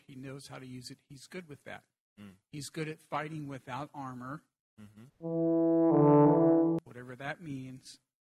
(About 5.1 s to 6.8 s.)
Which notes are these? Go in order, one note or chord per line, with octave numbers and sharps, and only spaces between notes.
E3
D3
E3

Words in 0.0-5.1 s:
He knows how to use it. He's good with that. Mm. He's good at fighting without armor, mm-hmm.